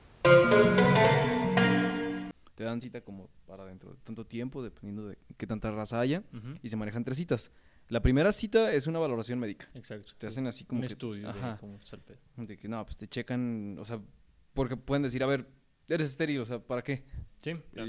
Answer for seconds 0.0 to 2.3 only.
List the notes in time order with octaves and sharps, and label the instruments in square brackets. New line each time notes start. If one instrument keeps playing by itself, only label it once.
[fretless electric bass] C#3 [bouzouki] F3
[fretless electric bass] A#3
[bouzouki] G#3
[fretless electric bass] F#3
[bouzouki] B3
[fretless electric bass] C#3
[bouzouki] A3
[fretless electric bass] C#3 [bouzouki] A#3
[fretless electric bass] B3
F#3
[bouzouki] A#3
[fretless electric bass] D4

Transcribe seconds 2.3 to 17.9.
Te dan cita como para dentro de tanto tiempo, dependiendo de qué tanta raza haya. Ujú. y se manejan tres citas. La primera cita es una valoración médica. Exacto. Te hacen así como un que- estudio ajá. de pedo. De que no, pues te checan, o sea, porque pueden decir, a ver, eres estéril, o sea, ¿para qué? Sí, claro.